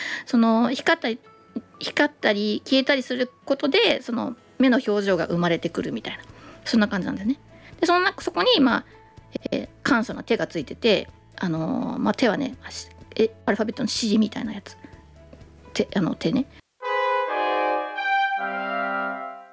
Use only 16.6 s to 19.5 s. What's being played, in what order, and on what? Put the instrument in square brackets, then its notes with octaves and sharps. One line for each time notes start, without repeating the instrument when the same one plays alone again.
[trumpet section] G#4 B4 C5
D#4 F#4 G#4 C5 D5 G#5
G5
G3 C4 E5 F5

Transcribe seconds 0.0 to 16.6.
その光ったり光ったり消えたりすることでその目の表情が生まれてくるみたいなそんな感じなんですね。でそのそこにまあ、えー、簡素な手がついててあのー、まあ、手はねえアルファベットの指示みたいなやつ。手あの手ね。